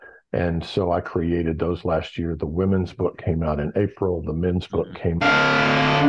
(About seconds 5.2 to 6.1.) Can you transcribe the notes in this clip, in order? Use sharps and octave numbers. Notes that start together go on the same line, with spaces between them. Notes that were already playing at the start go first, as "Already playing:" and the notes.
D3 F5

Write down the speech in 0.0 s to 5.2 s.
And so I created those last year. The women's book came out in April, the men's book Mhm. came